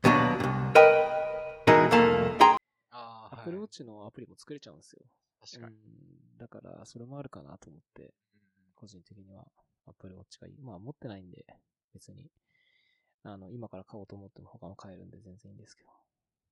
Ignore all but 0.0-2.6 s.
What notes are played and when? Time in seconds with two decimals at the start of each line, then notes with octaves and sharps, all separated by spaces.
0.04 D#2 B2 F#3 D4
0.40 C2 G2
0.75 A#4 B4 D#5 G5 B5
1.67 B2 E3 G#3 D#4 E4 A#4
1.91 C2 F2 A3 A#3 A5
2.40 G#4 G5 A#5 C6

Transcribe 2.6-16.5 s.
ああ、Apple はい Watch のアプリも作れちゃうんですよ。確かに。うん。だから、それもあるかなと思って、個人的には Apple Watch がいい。まあ、持ってないんで、別に、あの、今から買おうと思っても他の買えるんで全然いいんですけど。